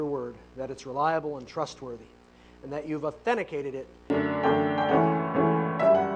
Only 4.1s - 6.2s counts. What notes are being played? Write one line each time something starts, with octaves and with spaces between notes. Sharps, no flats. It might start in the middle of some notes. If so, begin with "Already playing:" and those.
Already playing: F#2 D3 A3 D4
F#2 D3 A3 D4 G5
G5
C#2 C#3 E3 A3 C#4 F#5
C#2 C#3 E3 A3 C#4
F#2 C#3 G3 E5
F#5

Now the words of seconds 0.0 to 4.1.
word, that it's reliable and trustworthy, and that you've authenticated it